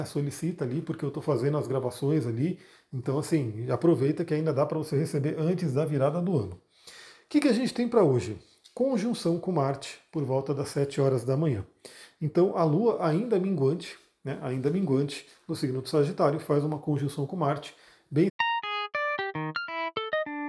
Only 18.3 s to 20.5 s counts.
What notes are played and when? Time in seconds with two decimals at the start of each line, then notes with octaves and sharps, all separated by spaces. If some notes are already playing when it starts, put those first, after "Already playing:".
18.40 A#5
18.63 G#4
18.95 D5
19.19 G4
19.35 D#3
19.56 F6
19.68 E4
19.97 A4
20.13 D#5
20.26 D4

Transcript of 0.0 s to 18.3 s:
Solicita ali, porque eu estou fazendo as gravações ali. Então, assim, aproveita que ainda dá para você receber antes da virada do ano. O que, que a gente tem para hoje? Conjunção com Marte por volta das 7 horas da manhã. Então a Lua ainda minguante, né, ainda minguante no signo do Sagitário, faz uma conjunção com Marte bem